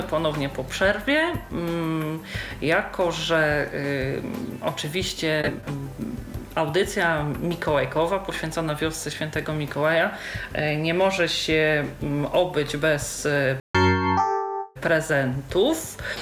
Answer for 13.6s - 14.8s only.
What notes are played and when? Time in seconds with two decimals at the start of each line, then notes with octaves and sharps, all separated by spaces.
13.75 F#2 A#4 A5 C#6 G6 C7
14.17 G4 A4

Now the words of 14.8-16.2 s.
prezentów.